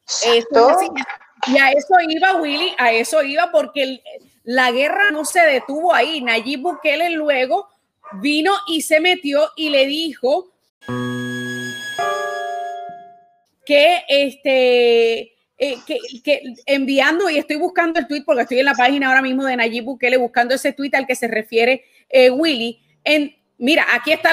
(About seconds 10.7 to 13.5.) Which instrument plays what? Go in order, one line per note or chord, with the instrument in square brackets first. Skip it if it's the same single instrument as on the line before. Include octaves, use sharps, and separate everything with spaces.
[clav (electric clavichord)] B2 [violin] G#6
[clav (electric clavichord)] G4 G#4 D5 [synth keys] F5